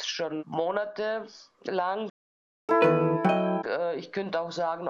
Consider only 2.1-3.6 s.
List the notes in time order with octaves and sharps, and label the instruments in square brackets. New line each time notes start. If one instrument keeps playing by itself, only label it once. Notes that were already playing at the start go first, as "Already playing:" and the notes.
[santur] E4 A4
[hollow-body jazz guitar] E2 D#3 B4
[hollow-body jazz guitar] F#3 D#5 [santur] G5